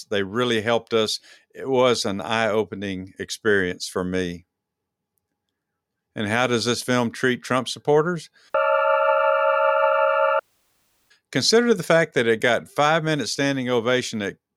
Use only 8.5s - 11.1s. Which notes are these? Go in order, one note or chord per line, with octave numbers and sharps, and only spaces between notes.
C#5 D#5 A5 D6 E6 F6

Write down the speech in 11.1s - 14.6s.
Consider the fact that it got five minute standing ovation at